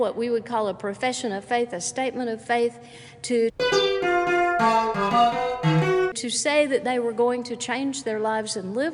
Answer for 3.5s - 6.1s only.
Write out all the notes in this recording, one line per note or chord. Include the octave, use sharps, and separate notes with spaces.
B4
G4
F4
F4
A3
G3
A#3
B3
D#3
F#4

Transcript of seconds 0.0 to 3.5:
what we would call a profession of faith, a statement of faith, to,